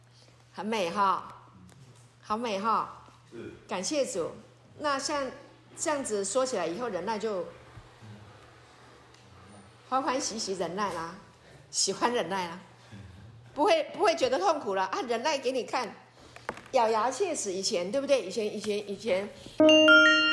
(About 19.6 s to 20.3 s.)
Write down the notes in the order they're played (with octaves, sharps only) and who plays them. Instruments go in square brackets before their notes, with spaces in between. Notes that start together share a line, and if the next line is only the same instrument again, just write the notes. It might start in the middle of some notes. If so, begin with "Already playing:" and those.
Already playing: [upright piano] D#4
[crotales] F7
F6
A#6